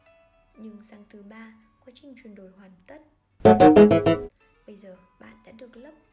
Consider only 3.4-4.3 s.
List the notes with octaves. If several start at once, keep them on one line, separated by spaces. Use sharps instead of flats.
F#3 A3
D#3 F#3
E3 G#3
E3
E3